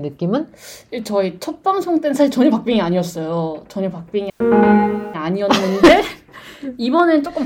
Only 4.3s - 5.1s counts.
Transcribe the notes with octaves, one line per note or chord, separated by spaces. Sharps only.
A#3
G#3
G#3